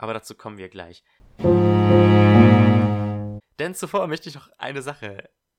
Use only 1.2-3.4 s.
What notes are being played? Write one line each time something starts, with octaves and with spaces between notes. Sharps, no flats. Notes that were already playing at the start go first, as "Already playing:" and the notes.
G#2 F3
F3
A#2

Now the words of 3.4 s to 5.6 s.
Denn zuvor möchte ich noch eine Sache,